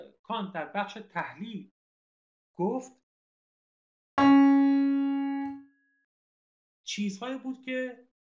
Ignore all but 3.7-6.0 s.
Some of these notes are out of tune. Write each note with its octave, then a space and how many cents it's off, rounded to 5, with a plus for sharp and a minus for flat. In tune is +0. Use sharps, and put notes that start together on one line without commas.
C#4 -5